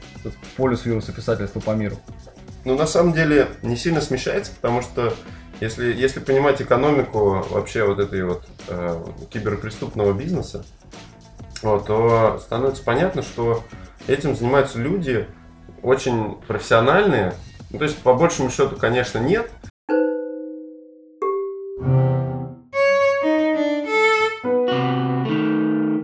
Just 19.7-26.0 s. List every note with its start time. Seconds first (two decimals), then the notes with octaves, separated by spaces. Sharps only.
19.89 D#4 B4 C5
21.22 G4
21.79 E2 C3
22.74 C#5
23.22 D#4
23.55 D4
23.87 A4
24.44 B3 B4
24.68 C3 F#4
25.25 D#3 A3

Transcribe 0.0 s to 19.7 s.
этот полюс вирусописательства по миру? Ну, на самом деле, не сильно смещается, потому что если, если понимать экономику вообще вот этой вот э, киберпреступного бизнеса, вот, то становится понятно, что этим занимаются люди очень профессиональные. Ну, то есть, по большему счету, конечно, нет,